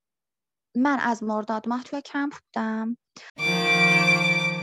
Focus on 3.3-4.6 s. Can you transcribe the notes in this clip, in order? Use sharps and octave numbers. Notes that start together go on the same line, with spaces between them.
D#3 F3 D6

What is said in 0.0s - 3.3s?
من از مرداد ماه توی کمپ بودم